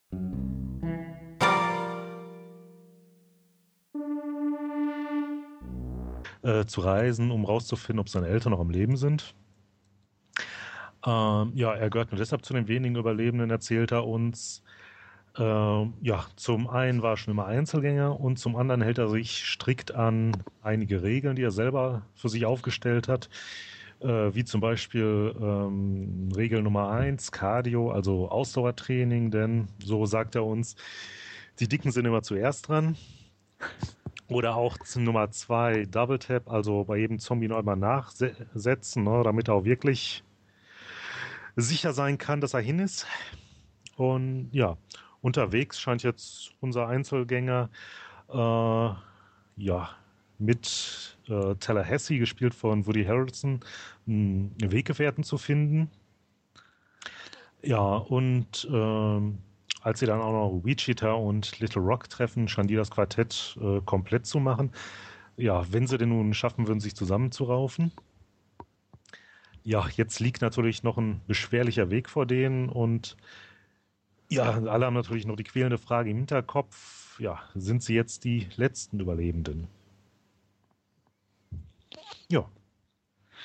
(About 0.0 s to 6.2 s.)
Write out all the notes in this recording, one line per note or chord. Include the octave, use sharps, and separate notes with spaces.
F#2
C2
E3
F3 G3 A#4 D5
D4
B1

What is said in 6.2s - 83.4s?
äh, zu reisen, um rauszufinden, ob seine Eltern noch am Leben sind. Ähm, ja, er gehört nur deshalb zu den wenigen Überlebenden, erzählt er uns. Ähm, ja, zum einen war er schon immer Einzelgänger und zum anderen hält er sich strikt an einige Regeln, die er selber für sich aufgestellt hat. Äh, wie zum Beispiel ähm, Regel Nummer eins, Cardio, also Ausdauertraining, denn so sagt er uns, die Dicken sind immer zuerst dran. Oder auch Nummer zwei, Double Tap, also bei jedem Zombie noch einmal nachsetzen, ne, damit er auch wirklich sicher sein kann, dass er hin ist. Und ja, unterwegs scheint jetzt unser Einzelgänger äh, ja mit äh, Tallahassee, gespielt von Woody Harrelson, einen Weggefährten zu finden. Ja, und ähm, als sie dann auch noch Wichita und Little Rock treffen, scheint die das Quartett äh, komplett zu machen. Ja, wenn sie denn nun schaffen würden, sich zusammenzuraufen. Ja, jetzt liegt natürlich noch ein beschwerlicher Weg vor denen und ja, alle haben natürlich noch die quälende Frage im Hinterkopf. Ja, sind sie jetzt die letzten Überlebenden? Ja,